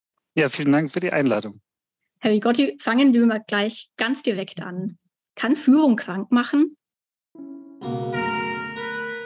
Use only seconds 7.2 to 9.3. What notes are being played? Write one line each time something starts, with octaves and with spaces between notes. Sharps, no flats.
C#4 E4
C#2 B2 A#3
F#2 D3 A3 A#4
A#4 B4